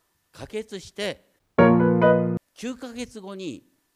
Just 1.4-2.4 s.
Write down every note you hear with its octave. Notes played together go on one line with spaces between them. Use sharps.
A#2 F3 A#3 A#4 C#5
B4
B4 D#5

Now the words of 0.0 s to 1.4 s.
可決して